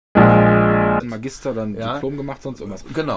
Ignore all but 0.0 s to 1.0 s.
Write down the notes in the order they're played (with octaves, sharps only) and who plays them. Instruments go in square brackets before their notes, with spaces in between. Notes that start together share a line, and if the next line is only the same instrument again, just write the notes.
[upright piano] A#1 A#2 G#3